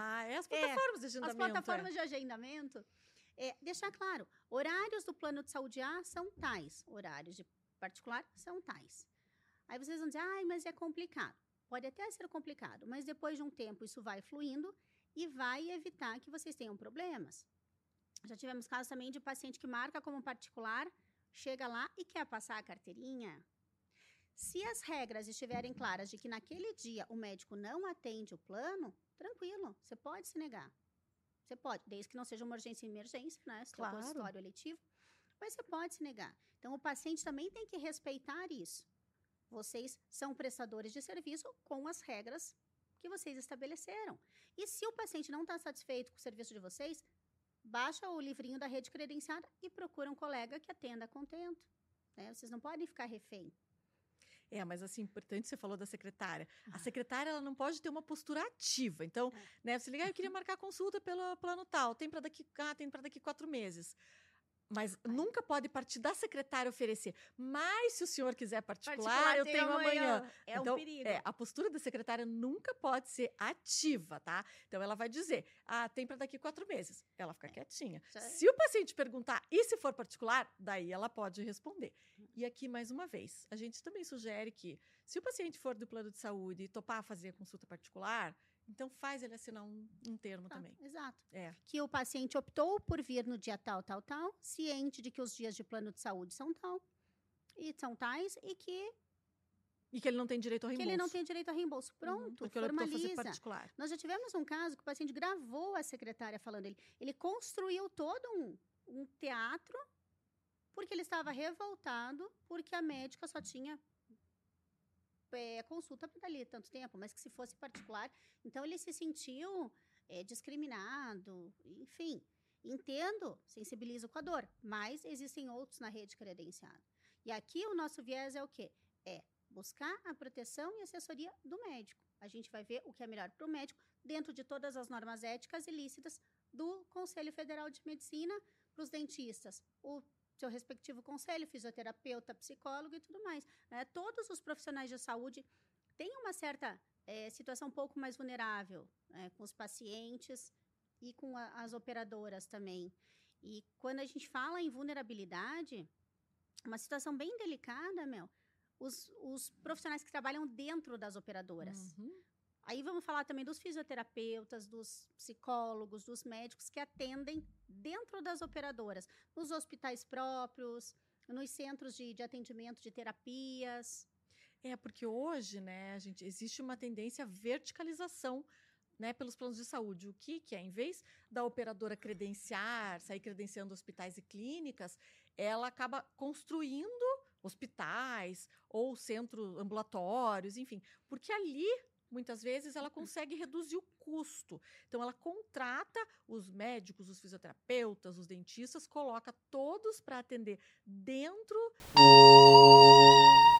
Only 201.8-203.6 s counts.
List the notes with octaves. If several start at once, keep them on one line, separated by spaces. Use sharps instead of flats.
C#3 A#5